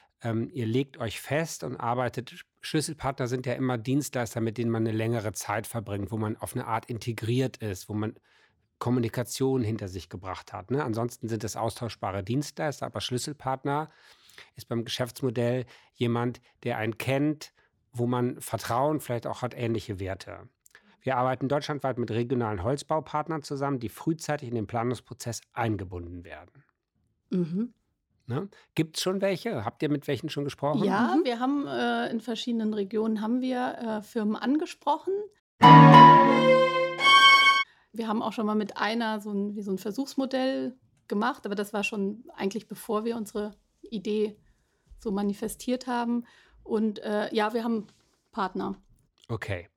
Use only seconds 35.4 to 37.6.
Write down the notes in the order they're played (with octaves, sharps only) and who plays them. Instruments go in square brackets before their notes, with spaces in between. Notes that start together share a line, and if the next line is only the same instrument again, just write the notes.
[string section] D#3 A#3 C#4 [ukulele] D4 F#5 B5
[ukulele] F4 B5
[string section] C5
C#6 G6